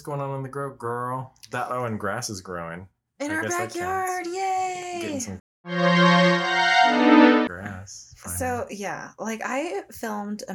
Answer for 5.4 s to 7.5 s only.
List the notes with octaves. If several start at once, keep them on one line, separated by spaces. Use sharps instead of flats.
F3 C#5 C6 G6 A#6
F5 F#5 A#5 G6 A#6 C7
B3 D4 D#4 A4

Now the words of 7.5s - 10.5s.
grass. So yeah, like I filmed a